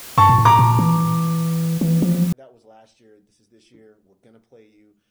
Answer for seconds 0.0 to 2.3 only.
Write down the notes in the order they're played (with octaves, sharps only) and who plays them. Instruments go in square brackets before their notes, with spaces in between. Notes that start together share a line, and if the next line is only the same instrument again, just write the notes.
[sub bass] G2 [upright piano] A5 C#6
[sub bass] A#2
A2
[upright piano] A#5 D6
[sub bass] A#2
E3
E3
F3